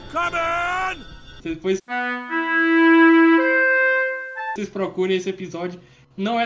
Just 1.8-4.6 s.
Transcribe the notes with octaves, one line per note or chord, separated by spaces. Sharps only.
B3
E4
C5
A5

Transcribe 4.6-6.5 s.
vocês procurem esse episódio. Não é